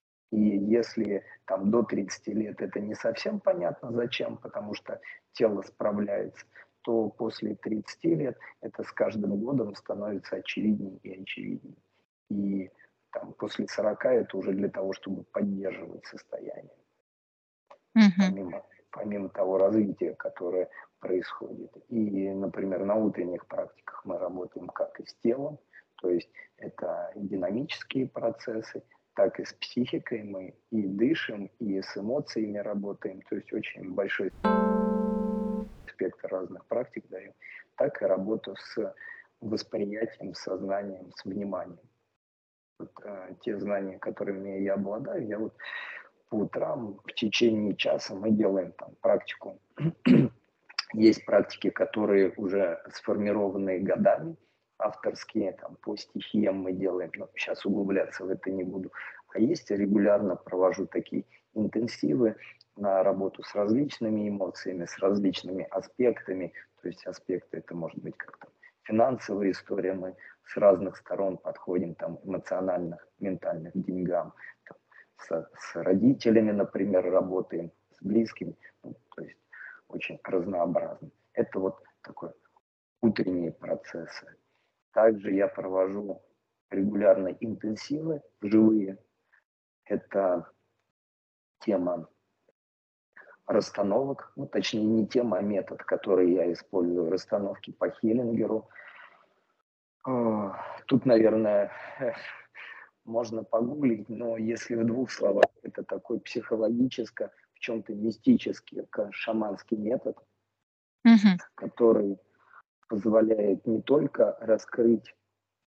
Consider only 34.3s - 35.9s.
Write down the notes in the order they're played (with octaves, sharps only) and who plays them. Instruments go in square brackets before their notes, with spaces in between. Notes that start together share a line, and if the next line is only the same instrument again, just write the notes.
[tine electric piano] G3 A3 A4 C5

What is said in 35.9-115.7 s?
спектр разных практик даем, так и работу с восприятием, сознанием, с вниманием. Вот, э, те знания, которыми я обладаю, я вот по утрам в течение часа мы делаем там практику. Есть практики, которые уже сформированы годами, авторские, там, по стихиям мы делаем, но сейчас углубляться в это не буду. А есть, регулярно провожу такие интенсивы на работу с различными эмоциями, с различными аспектами. То есть аспекты это может быть как-то финансовая история, мы с разных сторон подходим, там, эмоциональных, ментальных, деньгам, там, с, с родителями, например, работаем, с близкими. Ну, то есть очень разнообразны. Это вот такой утренние процессы. Также я провожу регулярно интенсивы живые. Это тема расстановок, ну, точнее не тема, а метод, который я использую, расстановки по Хиллингеру. Тут, наверное, можно погуглить, но если в двух словах, это такой психологическо чем-то мистический, шаманский метод, угу. который позволяет не только раскрыть